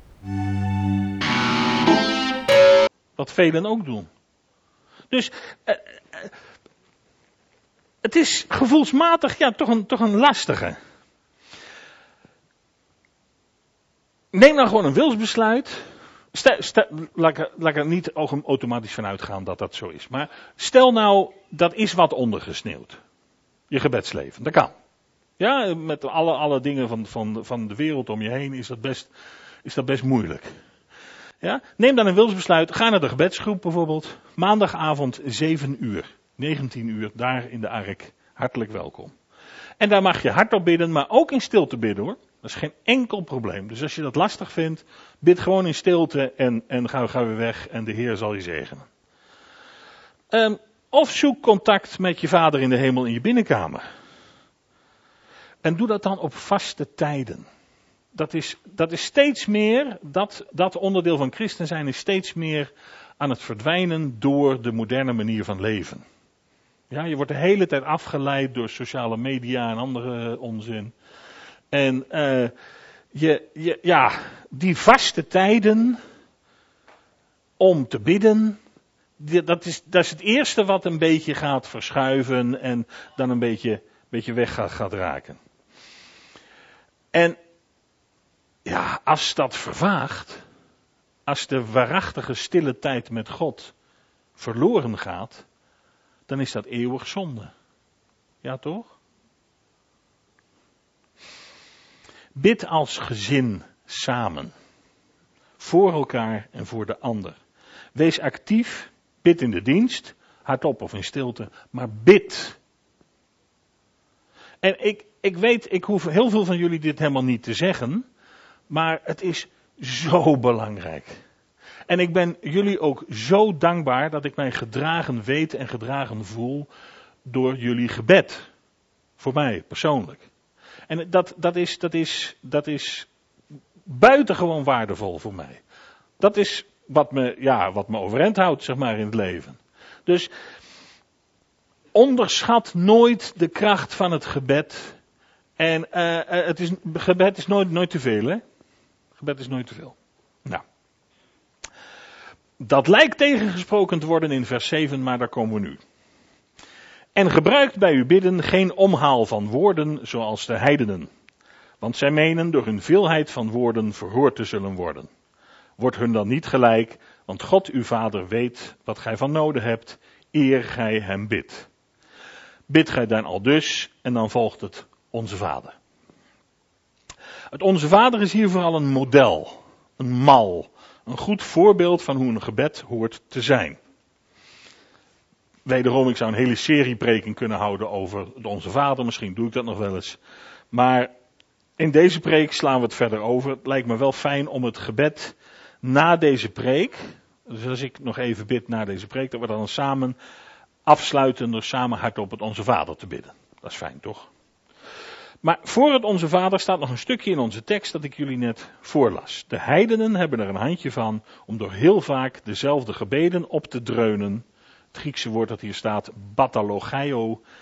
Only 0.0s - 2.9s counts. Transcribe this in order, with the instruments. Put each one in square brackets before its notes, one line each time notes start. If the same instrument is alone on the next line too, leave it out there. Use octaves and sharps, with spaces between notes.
[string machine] G2 F#5 A5
[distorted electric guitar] D#2 B2 [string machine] G5 A#5
[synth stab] G#3 A3 E4 [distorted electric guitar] C4
[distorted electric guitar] A2 [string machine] G4 [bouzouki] C#5 A#5